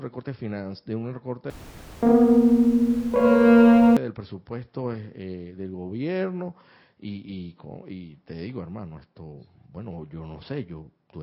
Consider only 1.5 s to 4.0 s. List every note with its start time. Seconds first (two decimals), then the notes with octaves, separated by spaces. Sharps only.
2.03 A#3 B3
3.14 A#3 B4 C#5